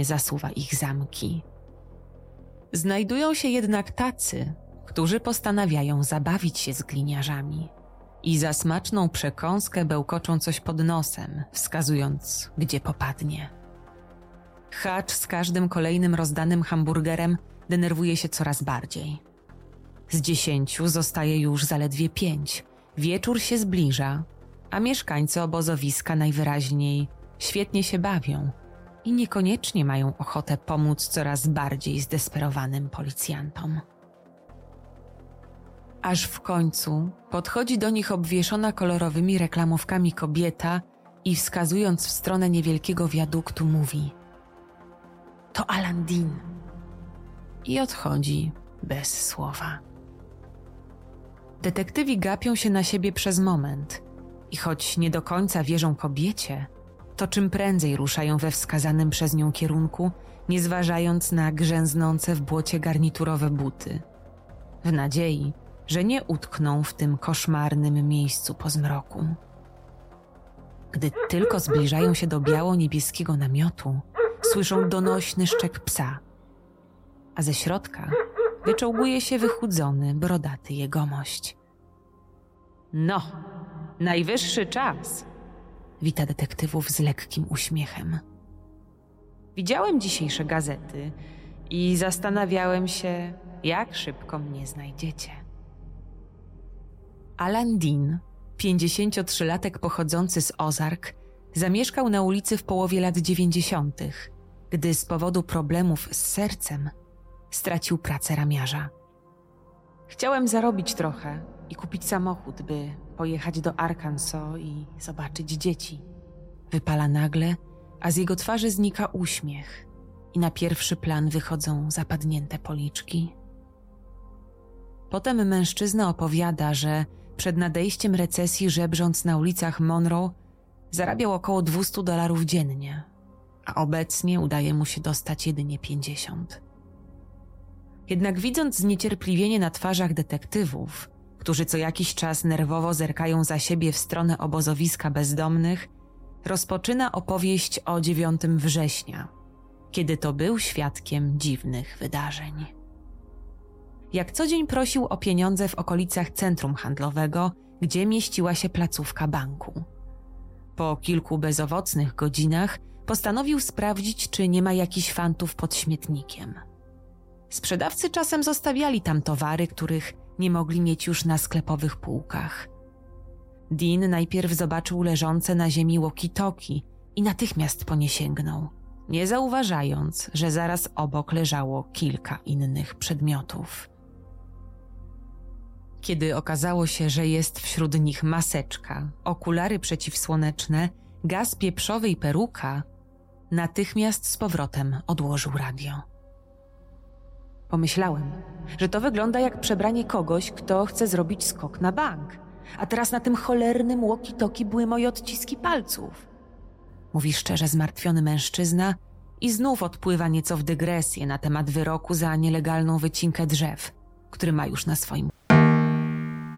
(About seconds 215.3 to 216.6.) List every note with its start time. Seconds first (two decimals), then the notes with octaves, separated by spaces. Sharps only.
215.50 D#2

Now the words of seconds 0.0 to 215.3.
zasuwa ich zamki. Znajdują się jednak tacy, którzy postanawiają zabawić się z gliniarzami i za smaczną przekąskę bełkoczą coś pod nosem, wskazując, gdzie popadnie. Hacz z każdym kolejnym rozdanym hamburgerem denerwuje się coraz bardziej. Z dziesięciu zostaje już zaledwie pięć. Wieczór się zbliża, a mieszkańcy obozowiska najwyraźniej świetnie się bawią i niekoniecznie mają ochotę pomóc coraz bardziej zdesperowanym policjantom. Aż w końcu podchodzi do nich obwieszona kolorowymi reklamówkami kobieta i wskazując w stronę niewielkiego wiaduktu mówi: To Alan Dean. I odchodzi bez słowa. Detektywi gapią się na siebie przez moment i choć nie do końca wierzą kobiecie, to czym prędzej ruszają we wskazanym przez nią kierunku, nie zważając na grzęznące w błocie garniturowe buty. W nadziei, że nie utkną w tym koszmarnym miejscu po zmroku. Gdy tylko zbliżają się do biało-niebieskiego namiotu, słyszą donośny szczek psa, a ze środka wyczołguje się wychudzony, brodaty jegomość. No, najwyższy czas, wita detektywów z lekkim uśmiechem. Widziałem dzisiejsze gazety i zastanawiałem się, jak szybko mnie znajdziecie. Alan Dean, 53-latek pochodzący z Ozark, zamieszkał na ulicy w połowie lat 90., gdy z powodu problemów z sercem stracił pracę ramiarza. Chciałem zarobić trochę i kupić samochód, by pojechać do Arkansas i zobaczyć dzieci. Wypala nagle, a z jego twarzy znika uśmiech i na pierwszy plan wychodzą zapadnięte policzki. Potem mężczyzna opowiada, że przed nadejściem recesji żebrząc na ulicach Monroe zarabiał około 200 dolarów dziennie, a obecnie udaje mu się dostać jedynie 50. Jednak widząc zniecierpliwienie na twarzach detektywów, którzy co jakiś czas nerwowo zerkają za siebie w stronę obozowiska bezdomnych, rozpoczyna opowieść o 9 września, kiedy to był świadkiem dziwnych wydarzeń. Jak co dzień prosił o pieniądze w okolicach centrum handlowego, gdzie mieściła się placówka banku. Po kilku bezowocnych godzinach postanowił sprawdzić, czy nie ma jakichś fantów pod śmietnikiem. Sprzedawcy czasem zostawiali tam towary, których nie mogli mieć już na sklepowych półkach. Dean najpierw zobaczył leżące na ziemi walkie-talkie i natychmiast po nie sięgnął, nie zauważając, że zaraz obok leżało kilka innych przedmiotów. Kiedy okazało się, że jest wśród nich maseczka, okulary przeciwsłoneczne, gaz pieprzowy i peruka, natychmiast z powrotem odłożył radio. Pomyślałem, że to wygląda jak przebranie kogoś, kto chce zrobić skok na bank. A teraz na tym cholernym walkie-talkie były moje odciski palców. Mówi szczerze zmartwiony mężczyzna i znów odpływa nieco w dygresję na temat wyroku za nielegalną wycinkę drzew, który ma już na swoim